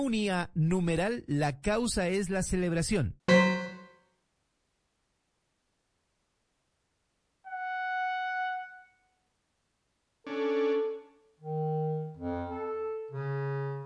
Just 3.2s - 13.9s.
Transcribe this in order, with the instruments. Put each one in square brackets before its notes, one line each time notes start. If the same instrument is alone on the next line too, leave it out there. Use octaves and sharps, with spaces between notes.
[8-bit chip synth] F#3 C5 B6
[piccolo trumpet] F#5
[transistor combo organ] C#4 D4 [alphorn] A4
[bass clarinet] D#3
F2
A4
C#3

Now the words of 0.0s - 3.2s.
unía numeral, la causa es la celebración.